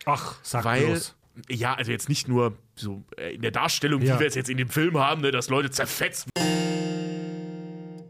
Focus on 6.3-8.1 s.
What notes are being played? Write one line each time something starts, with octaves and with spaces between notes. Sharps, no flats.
D#3 F3